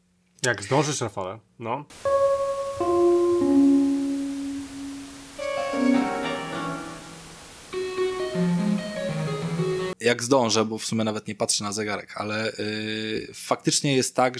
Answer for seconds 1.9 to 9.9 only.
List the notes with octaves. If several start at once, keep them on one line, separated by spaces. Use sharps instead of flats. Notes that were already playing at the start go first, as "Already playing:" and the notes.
C#5
F4
C#4
C#5 D5
C4 F5
B3 C#4 A#4
F#3 G#3 D#4 G5 E6
E3 D5 A#5
E3 C#4 D4
F#4
F#4
D#5
F3
G#3
D#5
C#5
D#3
G#4
E3
F#4
F#3